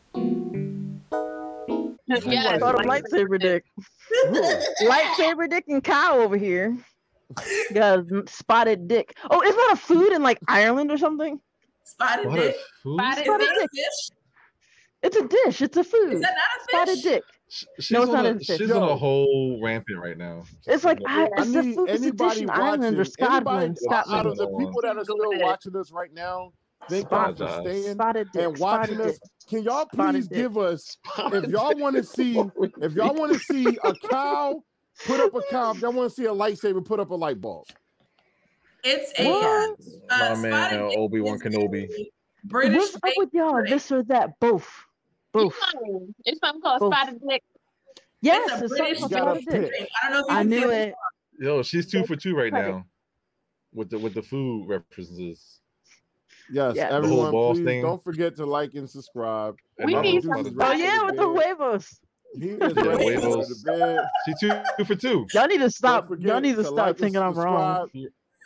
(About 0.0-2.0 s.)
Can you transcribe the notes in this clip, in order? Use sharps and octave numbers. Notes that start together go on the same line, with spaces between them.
F3 G#3 A#3 B3 F4 F#4
D3 G3
D#4 A4 B4 D#5 F#5
A#3 C4 D#4 E4 G#4 A#4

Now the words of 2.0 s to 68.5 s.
Yes. Called him lightsaber dick. Lightsaber dick and cow over here. Got spotted dick. Oh, isn't that a food in like Ireland or something? Spotted What dick. a fool. Spotted Is dick. fish? It's a dish. It's a food. Is that not a Spotted fish? dick. Sh- She's, No, it's not a, a fish. she's Yo. on a whole rampant right now. It's like I, I it's a food. It's a dish in Ireland or watching. Anybody Scotland. out of the people that are still watching us right now, Thank y'all for Apologize. staying Spotted and watching spotted us. dick. Can y'all please dick. give us if y'all want to see if y'all want to see a cow, put up a cow. If y'all want to see a lightsaber, put up a light bulb. It's a What? uh, My man, uh, Obi-Wan Kenobi. British. What's up with y'all? This or that? Both. Both. It's something called Both. spotted dick. Yes, it's a it's British something gotta about I don't know if you I knew feel it. Yo, she's two for two right now. With the with the food references. Yes, Yeah. The whole everyone, please thing. don't forget to like and subscribe. And We I'm need about some Oh yeah, with the bed. huevos. He is Yeah, ready to huevos. to bed. She two for two. Y'all need to stop. Y'all need to to stop like thinking I'm wrong.